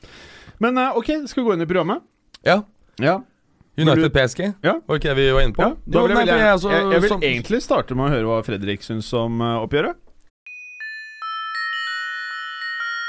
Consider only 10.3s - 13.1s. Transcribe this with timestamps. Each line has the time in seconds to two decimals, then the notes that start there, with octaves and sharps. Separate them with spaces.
10.46 D#7
10.80 A6
11.22 E6
11.55 A#6
11.73 F#7
11.87 F#6
12.31 E6
12.62 A#6
12.80 F6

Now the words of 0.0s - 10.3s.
Men eh, ok, skal vi gå inn i programmet? Ja. Ja. United PSG, Ja. var ikke det vi var inne på? ja da vil jeg, nei, jeg, jeg, altså, jeg, vil som- egentlig starte med å høre hva Fredrik syns om uh, oppgjøret.